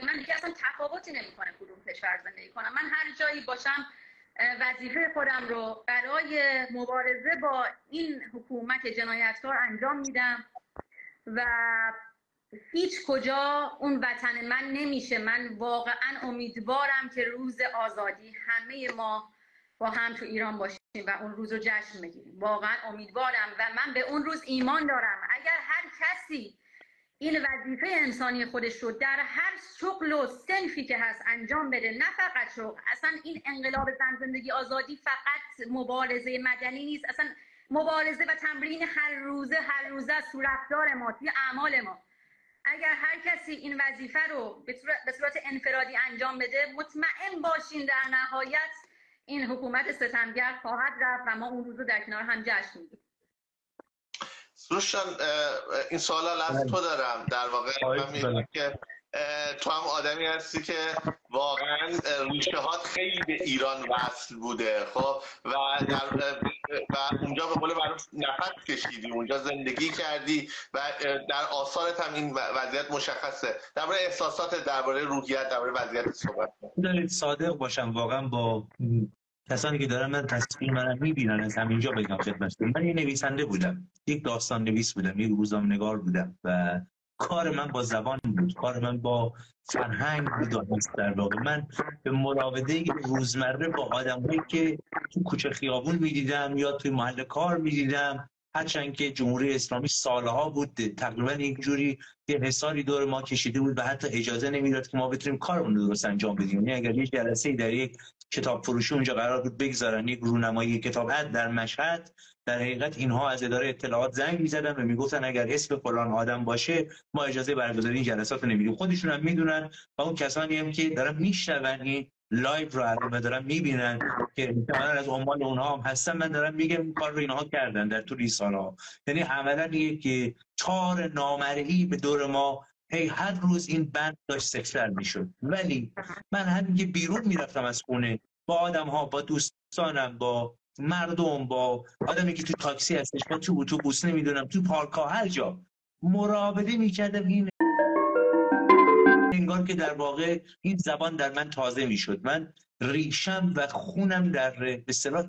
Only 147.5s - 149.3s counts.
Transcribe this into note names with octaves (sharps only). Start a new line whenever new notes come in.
E4
D5
G4
B4
E4
C#4
F#4
A4
C#4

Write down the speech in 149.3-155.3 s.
انگار که در واقع این زبان در من تازه می‌شد. من ریشم و خونم در به اصطلاح